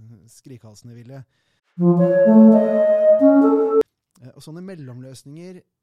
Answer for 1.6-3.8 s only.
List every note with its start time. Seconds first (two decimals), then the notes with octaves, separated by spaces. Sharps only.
1.78 F3
1.98 C#5
2.25 A3
2.53 D#5
3.20 C#4
3.42 A4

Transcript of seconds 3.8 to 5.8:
Uh, og sånne mellomløsninger